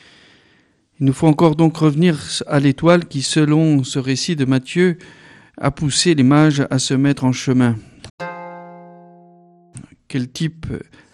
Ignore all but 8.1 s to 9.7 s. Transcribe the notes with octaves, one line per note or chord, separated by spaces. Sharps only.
F3 G#4 C5